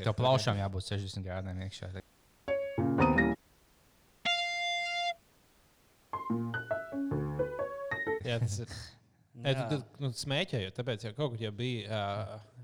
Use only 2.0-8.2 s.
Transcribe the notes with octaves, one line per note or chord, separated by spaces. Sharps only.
C#5
A#2 C#3
D#2 B3 C4 A#5 D#6 D#7
D#1 E3 A#3 A#6
F5
C6
A#2
F#6
E5
C#4
D2
B4
C#5
A#6
A4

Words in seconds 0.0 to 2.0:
Tev plaušām jābūt 60 grādiem iekšā.